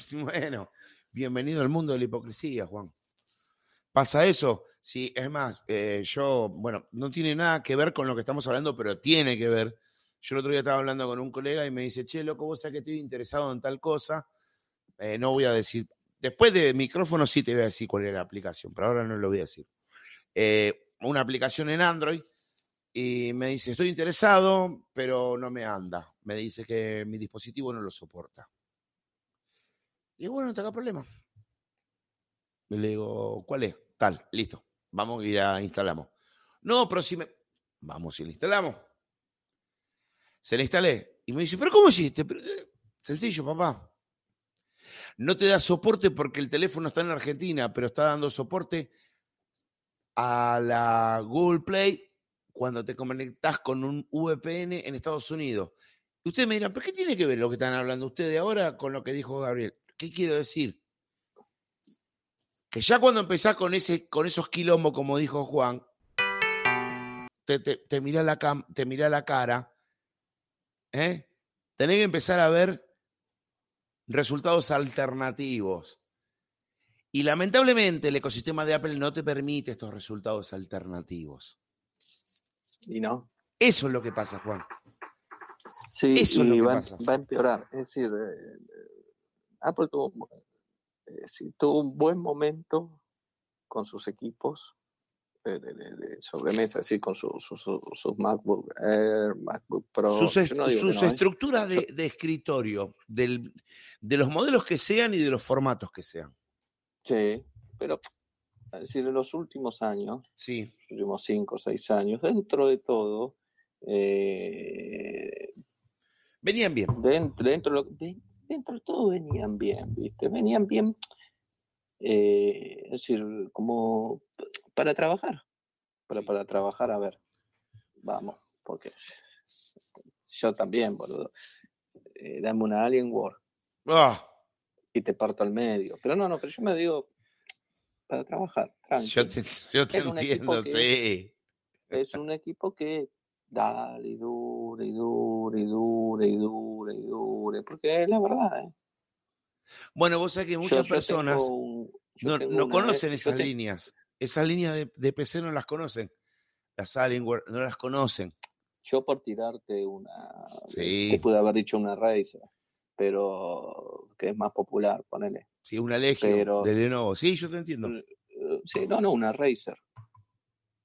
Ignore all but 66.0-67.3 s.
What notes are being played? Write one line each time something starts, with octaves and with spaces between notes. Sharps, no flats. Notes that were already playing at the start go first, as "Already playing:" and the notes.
G3 B4
A4
B2 G4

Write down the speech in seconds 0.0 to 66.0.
bueno, bienvenido al mundo de la hipocresía, Juan. ¿Pasa eso? Sí, es más, eh, yo, bueno, no tiene nada que ver con lo que estamos hablando, pero tiene que ver yo el otro día estaba hablando con un colega y me dice, che, loco, vos sabés que estoy interesado en tal cosa. Eh, no voy a decir, después de micrófono sí te voy a decir cuál era la aplicación, pero ahora no lo voy a decir. Eh, una aplicación en Android y me dice, estoy interesado, pero no me anda. Me dice que mi dispositivo no lo soporta. Y bueno, no te haga problema. Le digo, ¿cuál es? Tal, listo. Vamos y la instalamos. No, pero si me. Vamos y la instalamos. Se la instalé. Y me dice, ¿pero cómo hiciste? Eh, sencillo, papá. No te da soporte porque el teléfono está en Argentina, pero está dando soporte a la Google Play cuando te conectas con un VPN en Estados Unidos. Y ustedes me dirán, ¿pero qué tiene que ver lo que están hablando ustedes ahora con lo que dijo Gabriel? ¿Qué quiero decir? Que ya cuando empezás con, ese, con esos quilombos, como dijo Juan,